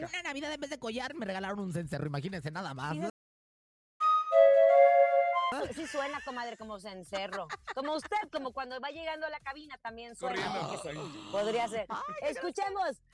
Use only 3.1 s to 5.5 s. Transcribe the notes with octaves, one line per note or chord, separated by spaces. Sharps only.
D#6
C#5 E5
E5
F5
C6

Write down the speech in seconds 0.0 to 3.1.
Una Navidad en vez de collar me regalaron un cencerro, imagínense nada más.